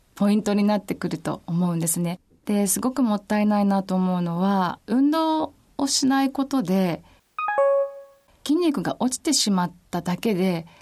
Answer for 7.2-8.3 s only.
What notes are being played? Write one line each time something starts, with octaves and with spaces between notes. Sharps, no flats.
D#6
G#5
C#5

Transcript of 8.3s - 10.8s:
筋肉が落ちてしまっただけで